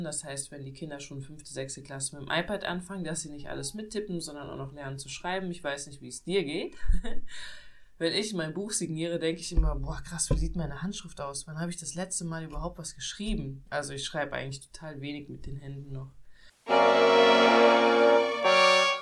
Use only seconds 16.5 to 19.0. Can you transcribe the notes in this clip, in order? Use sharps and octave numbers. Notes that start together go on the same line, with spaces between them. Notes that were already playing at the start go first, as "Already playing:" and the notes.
F#2 A#3 C4 C#4 A#4 D5 E5 C#6
A#2
F#3 C#5 D5 G5 D6 F6